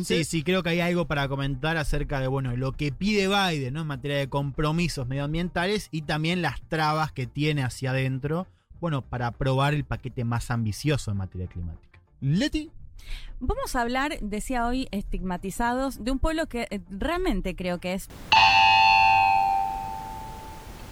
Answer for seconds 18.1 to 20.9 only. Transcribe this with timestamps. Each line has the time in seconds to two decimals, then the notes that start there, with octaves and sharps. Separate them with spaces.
18.33 G5 A5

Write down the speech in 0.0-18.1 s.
sí, sí, creo que hay algo para comentar acerca de, bueno, lo que pide Biden, ¿no? En materia de compromisos medioambientales y también las trabas que tiene hacia adentro, bueno, para aprobar el paquete más ambicioso en materia climática. Leti, Vamos a hablar, decía hoy, estigmatizados, de un pueblo que eh, realmente creo que es